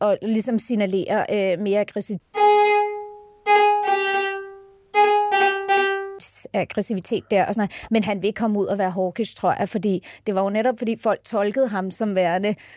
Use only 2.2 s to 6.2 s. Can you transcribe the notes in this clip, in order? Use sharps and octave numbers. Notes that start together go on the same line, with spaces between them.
G#4
G#4
G4
G#4
G4
G4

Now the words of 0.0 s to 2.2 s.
og ligesom signalerer øh, mere